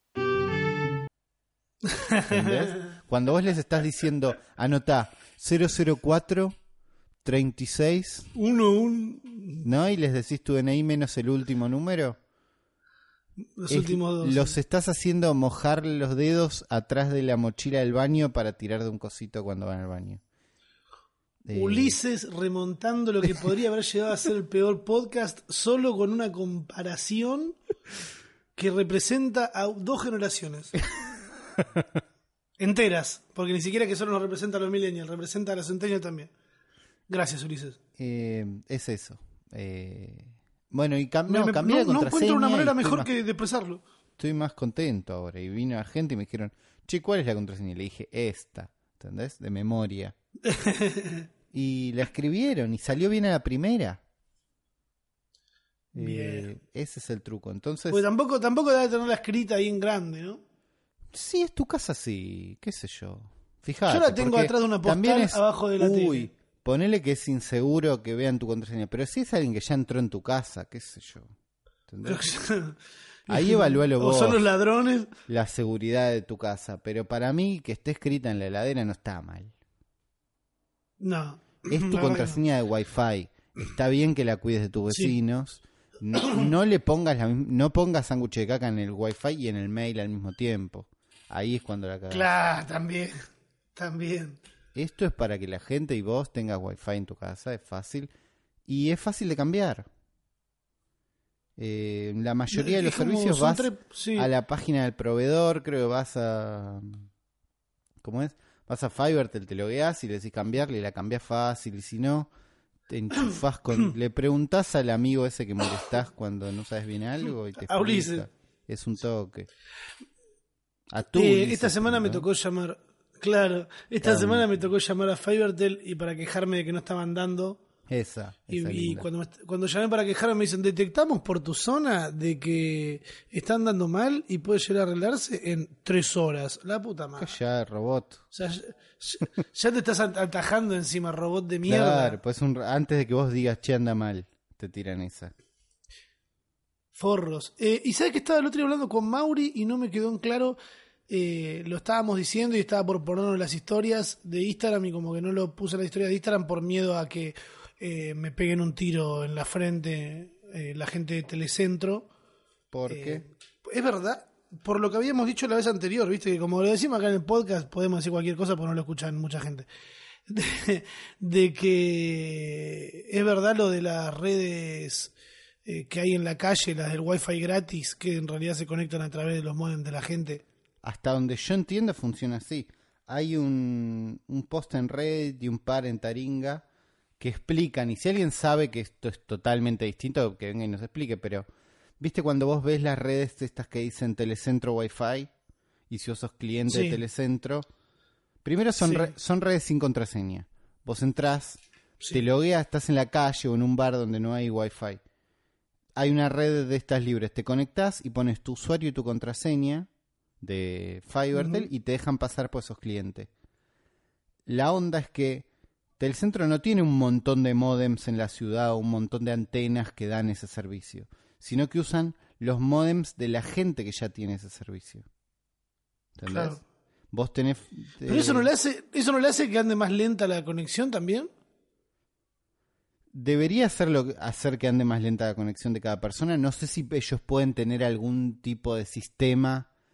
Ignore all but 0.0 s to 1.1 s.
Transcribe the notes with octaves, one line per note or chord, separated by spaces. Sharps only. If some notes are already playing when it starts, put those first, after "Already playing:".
B2 G4
F#1
D3 A4
D3
C#3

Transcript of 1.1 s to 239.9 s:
¿Entendés? Cuando vos les estás diciendo, anotá 004 36, Uno, un. ¿no? Y les decís tu DNI menos el último número. Los es- últimos dos. Los estás haciendo mojar los dedos atrás de la mochila del baño para tirar de un cosito cuando van al baño. Eh, Ulises remontando lo que podría haber llegado a ser el peor podcast solo con una comparación que representa a dos generaciones. Enteras, porque ni siquiera que solo nos representa a los millennials, representa a los centennials también. Gracias, Ulises. eh, es eso. Eh, bueno, y cam no, me- cambié no- no encuentro una manera mejor más- que de expresarlo. Estoy más contento ahora. Y vino la gente y me dijeron, che, ¿cuál es la contraseña? Y le dije, esta, ¿entendés? De memoria. y la escribieron y salió bien a la primera. Eh, Bien. ese es el truco. Entonces, Porque tampoco, tampoco debe tenerla escrita ahí en grande, ¿no? sí, es tu casa, sí, qué sé yo. Fijate. Yo la tengo atrás de una postal también es, abajo de la Uy, tele. Ponele que es inseguro que vean tu contraseña. Pero si es alguien que ya entró en tu casa, qué sé yo. Ahí evalúalo O vos. son los ladrones. la seguridad de tu casa, pero para mí que esté escrita en la heladera no está mal. No. Es tu contraseña de Wi-Fi. Está bien que la cuides de tus Sí. vecinos. No, no le pongas la, no pongas sándwich de caca en el Wi-Fi y en el mail al mismo tiempo. Ahí es cuando la cagas. Claro, también. También. Esto es para que la gente y vos tengas Wi-Fi en tu casa, es fácil y es fácil de cambiar. Eh, la mayoría de los servicios vas sí. a la página del proveedor, creo que vas a ¿cómo es? Vas a Fivertel, te logueas y le decís cambiarle y la cambias fácil y si no te enchufás con le preguntás al amigo ese que molestás cuando no sabes bien algo y te A explica. Es un toque. A tú. Eh, Ulises, esta semana me tocó llamar. Claro, esta semana me tocó llamar a Fivertel y para quejarme de que no estaban dando. esa, Y, esa y cuando, cuando llamé para quejarme me dicen, detectamos por tu zona de que están dando mal y puede llegar a arreglarse en tres horas. La puta madre. Ya, robot. O sea, ya, te estás at- atajando encima, robot de mierda. Claro, pues un, antes de que vos digas, che, anda mal, te tiran esa. Forros. Eh, y sabes que estaba el otro día hablando con Mauri y no me quedó en claro. Eh, lo estábamos diciendo y estaba por ponernos las historias de Instagram y como que no lo puse en la historia de Instagram por miedo a que eh, me peguen un tiro en la frente eh, la gente de Telecentro. ¿Por Eh, qué? Es verdad, por lo que habíamos dicho la vez anterior, viste que como lo decimos acá en el podcast, podemos decir cualquier cosa porque no lo escuchan mucha gente. De, de que es verdad lo de las redes que hay en la calle, las del wifi gratis, que en realidad se conectan a través de los modems de la gente. Hasta donde yo entiendo funciona así. Hay un, un post en Reddit y un par en Taringa que explican, y si alguien sabe que esto es totalmente distinto, que venga y nos explique, pero ¿viste cuando vos ves las redes estas que dicen Telecentro Wi-Fi? Y si vos sos cliente de. Telecentro, primero son, Sí. re- son redes sin contraseña. Vos entrás, Sí. te logueas, estás en la calle o en un bar donde no hay Wi-Fi. Hay una red de estas libres, te conectás y pones tu usuario y tu contraseña de Fivertel y te dejan pasar por esos clientes. La onda es que Telecentro no tiene un montón de modems en la ciudad o un montón de antenas que dan ese servicio, sino que usan los modems de la gente que ya tiene ese servicio. ¿Entendés? Claro. Vos tenés... Pero eh, eso no le hace, eso no le hace que ande más lenta la conexión también. Debería hacerlo, hacer que ande más lenta la conexión de cada persona. No sé si ellos pueden tener algún tipo de sistema